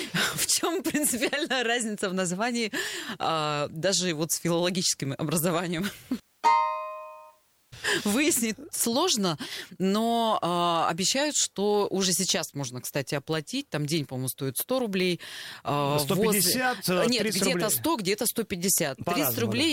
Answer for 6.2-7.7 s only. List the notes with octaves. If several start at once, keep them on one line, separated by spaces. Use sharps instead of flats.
D#5 A#5 C6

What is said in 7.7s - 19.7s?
выяснить сложно, но а, обещают, что уже сейчас можно, кстати, оплатить. Там день, по-моему, стоит 100 рублей. а, 150, возле- э, Нет, 30 где-то рублей. 100, где-то 150. 30 По-разному, рублей, да.